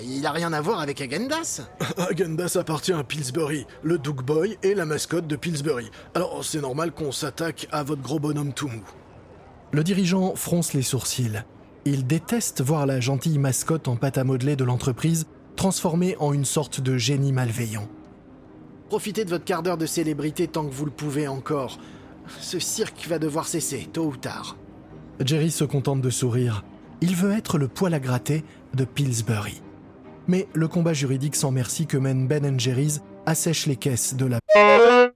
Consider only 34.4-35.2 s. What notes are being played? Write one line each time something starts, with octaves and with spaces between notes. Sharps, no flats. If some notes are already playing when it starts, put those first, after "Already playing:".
D#5
G#3
C#5
A#3 A#4
B4
B3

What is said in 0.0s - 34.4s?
Il a rien à voir avec Agendas? Agendas appartient à Pillsbury. Le Doug Boy est la mascotte de Pillsbury. Alors c'est normal qu'on s'attaque à votre gros bonhomme tout mou. Le dirigeant fronce les sourcils. Il déteste voir la gentille mascotte en pâte à modeler de l'entreprise transformée en une sorte de génie malveillant. Profitez de votre quart d'heure de célébrité tant que vous le pouvez encore. Ce cirque va devoir cesser, tôt ou tard. Jerry se contente de sourire. Il veut être le poil à gratter de Pillsbury. Mais le combat juridique sans merci que mène Ben Jerry's assèche les caisses de la